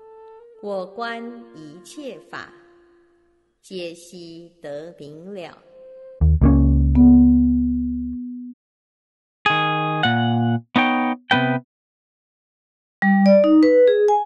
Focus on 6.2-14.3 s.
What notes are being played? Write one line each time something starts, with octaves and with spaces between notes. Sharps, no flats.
D#2
C#2 A#3 C#4
B3
D#3 G#4
A#2 F#5
B3 D#4 C#5 G5
C3 F3 B3 B4 G5
G3
D5
D#4
B4
G#4
G#5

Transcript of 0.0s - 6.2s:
我观一切法，皆悉得明了。